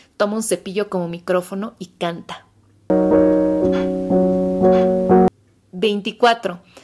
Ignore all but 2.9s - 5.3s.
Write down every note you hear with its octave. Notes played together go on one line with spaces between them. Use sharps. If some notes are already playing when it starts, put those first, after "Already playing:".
Already playing: F#3 D#4 A#4 C#5
F#3 D#4 A#4 C#5
F#3 C#4 F#4 C#5
F#3 C#4 F#4 C#5
F#3 A#3 F#4 C#5
F#3 A#3 F#4 C#5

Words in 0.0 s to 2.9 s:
toma un cepillo como micrófono y canta.